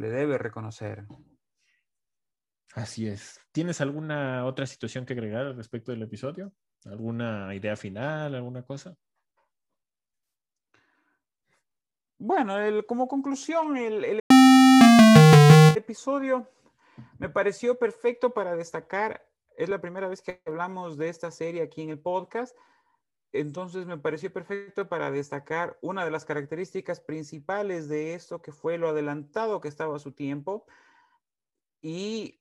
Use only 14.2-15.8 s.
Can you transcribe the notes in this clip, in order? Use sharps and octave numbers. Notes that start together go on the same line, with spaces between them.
C4
A#3
A3
D#3
D3
D#3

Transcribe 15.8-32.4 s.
episodio me pareció perfecto para destacar. Es la primera vez que hablamos de esta serie aquí en el podcast. Entonces me pareció perfecto para destacar una de las características principales de esto, que fue lo adelantado que estaba a su tiempo y